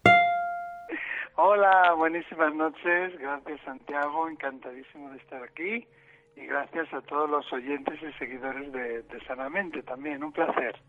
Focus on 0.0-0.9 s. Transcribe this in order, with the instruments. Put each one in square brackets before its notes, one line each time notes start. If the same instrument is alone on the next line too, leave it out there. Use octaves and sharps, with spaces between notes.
[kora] F5